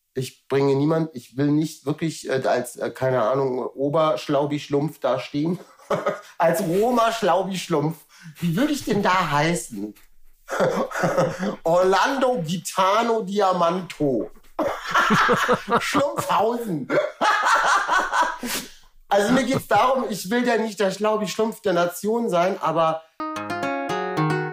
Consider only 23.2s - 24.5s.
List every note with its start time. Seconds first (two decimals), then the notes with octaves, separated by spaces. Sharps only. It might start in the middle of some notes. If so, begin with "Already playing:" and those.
Already playing: D#4
23.36 G#2
23.50 F4
23.63 C#4
23.89 F#3 G#4
24.17 D#3
24.30 F#4